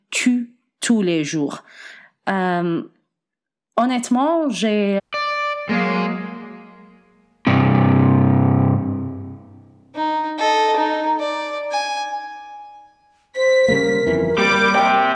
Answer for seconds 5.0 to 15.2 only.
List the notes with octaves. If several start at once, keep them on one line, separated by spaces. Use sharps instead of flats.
D5
F#3 G#3 A#3
G2 C3
D#4
A4 D#5
D#4
D5
G#5
C5 B6
C#3 G3 A#3 A#4
G1 F2 E3
G3 A#3 D6
C3 G5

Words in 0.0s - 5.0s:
tue tous les jours. Euh, honnêtement, j'ai,